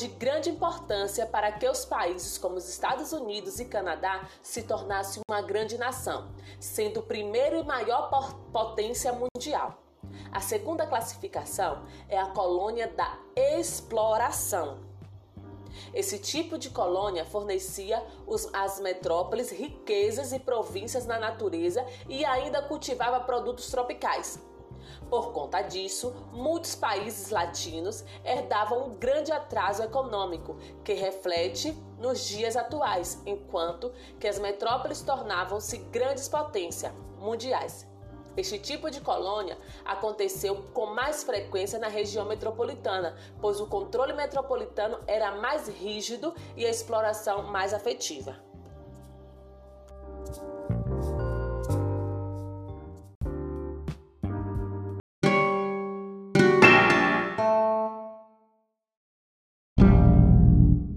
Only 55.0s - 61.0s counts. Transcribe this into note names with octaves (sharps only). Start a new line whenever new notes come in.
G3 C#5
G3 F#4
A#1 A#4 G5 C7 E7
A5
A3
E1 A#1 G3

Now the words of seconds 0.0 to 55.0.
de grande importância para que os países como os Estados Unidos e Canadá se tornassem uma grande nação, sendo o primeiro e maior potência mundial. A segunda classificação é a colônia da exploração. Esse tipo de colônia fornecia os, às metrópoles riquezas e províncias na natureza e ainda cultivava produtos tropicais. Por conta disso, muitos países latinos herdavam um grande atraso econômico, que reflete nos dias atuais, enquanto que as metrópoles tornavam-se grandes potências mundiais. Este tipo de colônia aconteceu com mais frequência na região metropolitana, pois o controle metropolitano era mais rígido e a exploração mais afetiva.